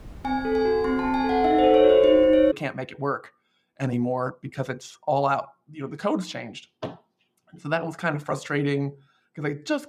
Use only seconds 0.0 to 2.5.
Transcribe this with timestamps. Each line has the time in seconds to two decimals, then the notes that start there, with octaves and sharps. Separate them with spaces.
0.24 C4 G#5
0.45 A4
0.55 G#5
0.65 F#4
0.84 C4 C6
0.99 A5
1.05 C4
1.14 G#5
1.24 A4
1.29 F#5
1.44 D#4 E5
1.59 C5
1.64 A4
1.74 C#5
1.84 F#4
1.89 C5
2.03 D#4 C5
2.23 D#4
2.33 C#5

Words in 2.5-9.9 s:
can't make it work anymore because it's all out. You know, the code's changed. And so that was kind of frustrating because I just